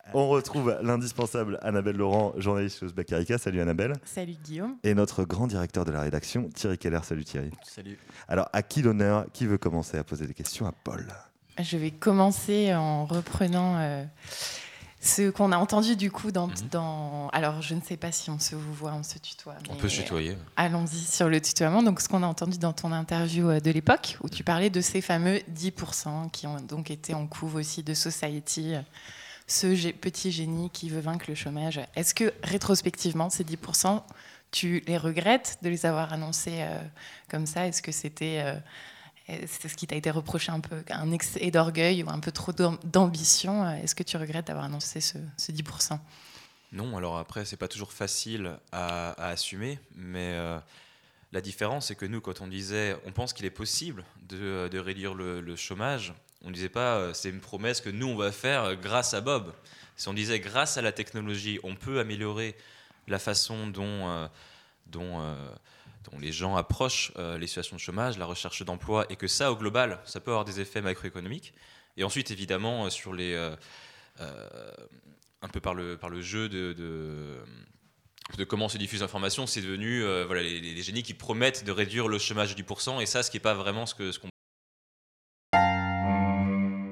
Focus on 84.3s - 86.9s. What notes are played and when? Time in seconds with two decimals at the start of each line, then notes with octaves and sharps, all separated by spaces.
85.53 F#2 F5 G5 A5 A#5 A#6
86.02 G2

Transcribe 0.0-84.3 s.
On retrouve l'indispensable Annabelle Laurent, journaliste chez Erika. Salut Annabelle. Salut Guillaume. Et notre grand directeur de la rédaction, Thierry Keller. Salut Thierry. Salut. Alors, à qui l'honneur Qui veut commencer à poser des questions à Paul? Je vais commencer en reprenant. Euh, ce qu'on a entendu du coup dans, mhm. dans, Alors, je ne sais pas si on se vous voit, on se tutoie. On peut se tutoyer. Allons-y sur le tutoiement. Donc, ce qu'on a entendu dans ton interview euh, de l'époque, où tu parlais de ces fameux 10% qui ont donc été en couve aussi de Society, ce petit génie qui veut vaincre le chômage. Est-ce que rétrospectivement, ces 10%, tu les regrettes de les avoir annoncés euh, comme ça? Est-ce que c'était. Euh, ce qui t'a été reproché un peu, un excès d'orgueil ou un peu trop d'ambition. Est-ce que tu regrettes d'avoir annoncé ce, 10% Non, alors après, c'est pas toujours facile à, assumer, mais euh, la différence, c'est que nous, quand on disait, on pense qu'il est possible de, réduire le, chômage, on ne disait pas, euh, c'est une promesse que nous, on va faire grâce à Bob. Si on disait, grâce à la technologie, on peut améliorer la façon dont, euh, les gens approchent euh, les situations de chômage, la recherche d'emploi, et que ça, au global, ça peut avoir des effets macroéconomiques. Et ensuite, évidemment, euh, sur les, euh, un peu par le, jeu de comment se diffuse l'information, c'est devenu euh, voilà, les, les génies qui promettent de réduire le chômage du pourcent, et ça, ce qui n'est pas vraiment ce qu'on ce qu'on